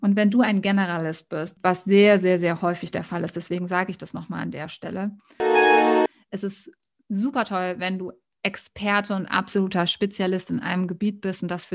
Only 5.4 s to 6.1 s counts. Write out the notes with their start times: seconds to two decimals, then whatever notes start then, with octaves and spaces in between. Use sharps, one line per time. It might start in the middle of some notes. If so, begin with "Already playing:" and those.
Already playing: A#3 D#4 F#4 A4
5.54 G#5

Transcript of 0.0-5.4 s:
Und wenn du ein Generalist bist, was sehr, sehr, sehr häufig der Fall ist, deswegen sage ich das nochmal an der Stelle,